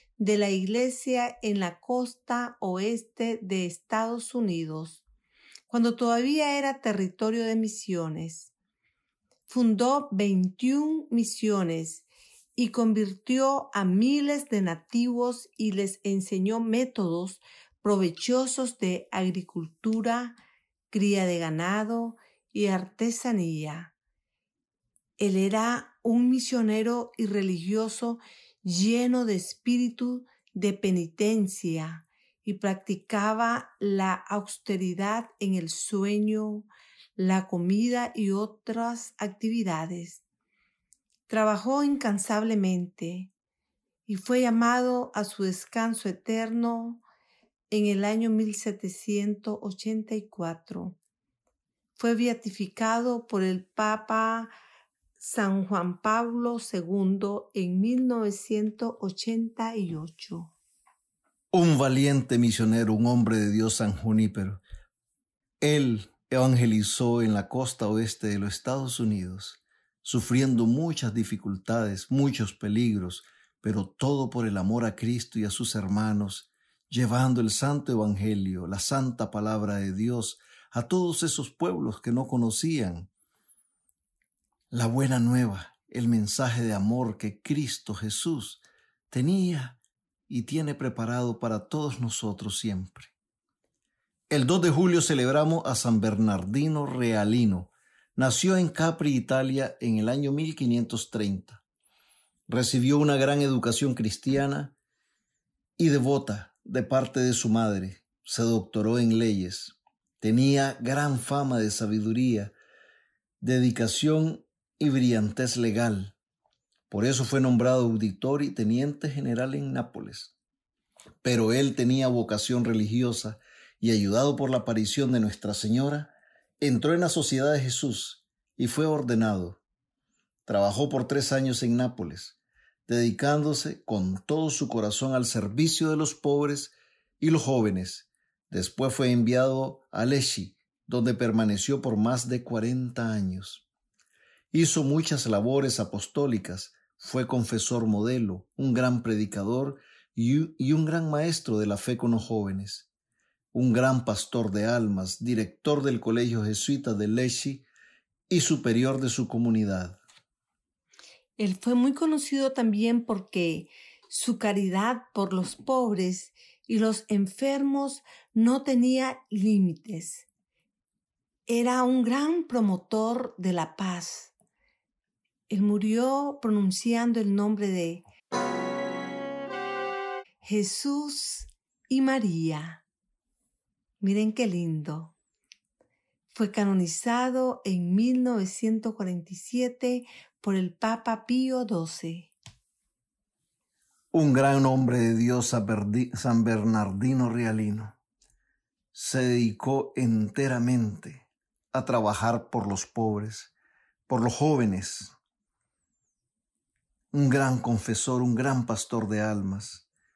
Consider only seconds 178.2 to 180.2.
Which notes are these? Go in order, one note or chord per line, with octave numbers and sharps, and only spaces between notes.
C#2 F#3 B3 C#4 F4 C#5 B6
G4 C5 F#5